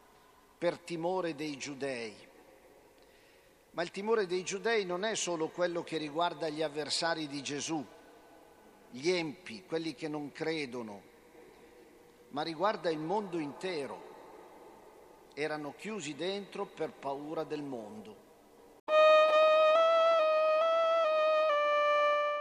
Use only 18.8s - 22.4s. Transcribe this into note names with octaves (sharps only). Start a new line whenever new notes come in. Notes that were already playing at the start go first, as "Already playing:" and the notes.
D#5
D#5
E5
D#5
E5
D#5
D5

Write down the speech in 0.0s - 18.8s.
per timore dei giudei. Ma il timore dei giudei non è solo quello che riguarda gli avversari di Gesù, gli empi, quelli che non credono, ma riguarda il mondo intero. Erano chiusi dentro per paura del mondo,